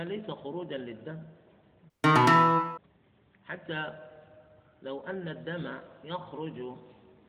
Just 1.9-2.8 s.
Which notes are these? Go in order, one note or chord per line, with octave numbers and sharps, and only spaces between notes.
D#3
B2
E3